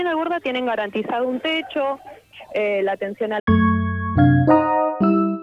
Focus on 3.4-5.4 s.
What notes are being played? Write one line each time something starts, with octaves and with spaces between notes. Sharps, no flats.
F#2 A3 C#6 G#6
F#2 C3 D4 F5 G#6
D#4 C5 D#5 F#5 A#5 D#6
G3 E4 E6